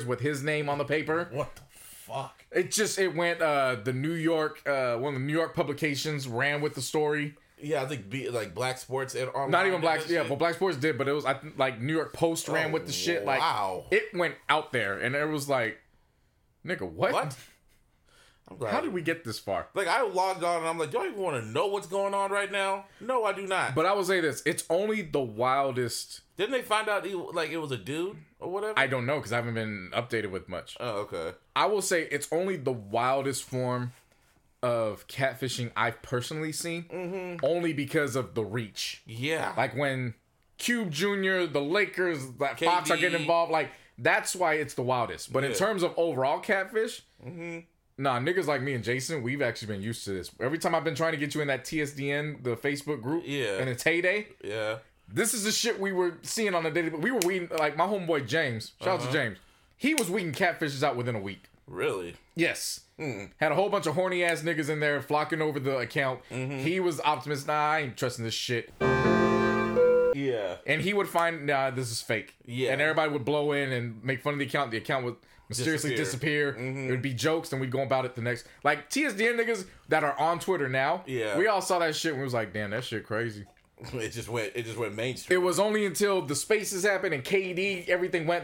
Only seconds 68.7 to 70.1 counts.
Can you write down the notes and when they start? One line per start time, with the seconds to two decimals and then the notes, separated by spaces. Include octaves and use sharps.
68.81 D2 C3 F3 G4
69.03 A#1 A3 F4
69.76 B4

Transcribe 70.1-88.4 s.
Yeah. And he would find, nah, this is fake. Yeah. And everybody would blow in and make fun of the account. The account would mysteriously Disappear. Mm-hmm. It would be jokes, and we'd go about it the next. Like TSDN niggas that are on Twitter now. Yeah. We all saw that shit and we was like, damn, that shit crazy. It just went. It just went mainstream. It was only until the spaces happened and KD, everything went.